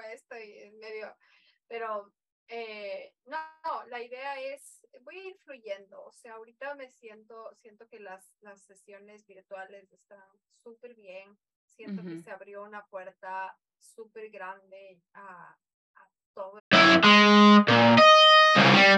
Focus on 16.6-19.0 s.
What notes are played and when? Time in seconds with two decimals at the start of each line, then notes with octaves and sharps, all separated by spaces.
16.73 F#2 E4
17.04 G#3
17.68 A#2
17.98 D#5
18.56 C2 C#3
18.74 G3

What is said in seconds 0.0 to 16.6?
esto y es medio, pero eh, no, la idea es, voy a ir fluyendo, o sea, ahorita me siento, siento que las, las sesiones virtuales están súper bien, siento que se abrió una puerta súper grande a, todo